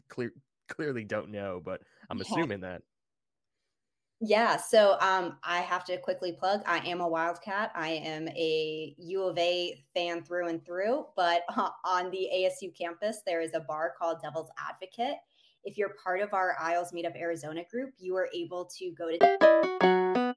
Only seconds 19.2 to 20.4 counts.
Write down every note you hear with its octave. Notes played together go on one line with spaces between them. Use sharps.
G4 F5
E4 D5 D#5
F#4
F#3 F#4
B3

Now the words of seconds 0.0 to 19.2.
clear, clearly don't know, but I'm yeah. assuming that. Yeah, so um, I have to quickly plug. I am a Wildcat. I am a U of A fan through and through. But uh, on the ASU campus, there is a bar called Devil's Advocate. If you're part of our Isles Meetup Arizona group, you are able to go to